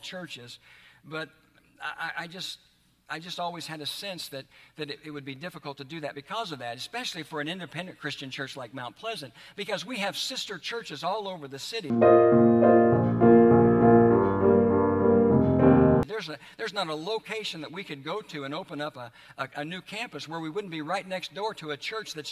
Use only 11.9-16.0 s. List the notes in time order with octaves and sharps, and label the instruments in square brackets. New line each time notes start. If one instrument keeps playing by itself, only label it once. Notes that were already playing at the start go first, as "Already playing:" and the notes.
Already playing: [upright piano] A#2
A#3 F4 C5 D#5
A#2
A#3 F4 C5 D#5
A#1
A#2 A#3 F4
A#1
A#2 A#3 F4
G2
G3 A#3
G2
G3
A#3
F1
D#2 D#3 C4